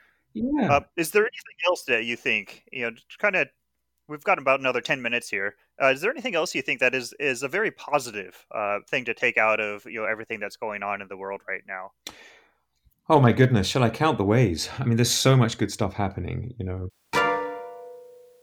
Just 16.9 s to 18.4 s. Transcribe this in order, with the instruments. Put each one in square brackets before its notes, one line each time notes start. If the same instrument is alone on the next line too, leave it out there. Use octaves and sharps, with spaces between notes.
[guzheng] A#4 B4 D5 F5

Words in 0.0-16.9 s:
Yeah. Uh, is there anything else that you think you know kind of we've got about another 10 minutes here. Uh, is there anything else you think that is is a very positive uh, thing to take out of you know everything that's going on in the world right now? Oh my goodness, shall I count the ways? I mean, there's so much good stuff happening, you know.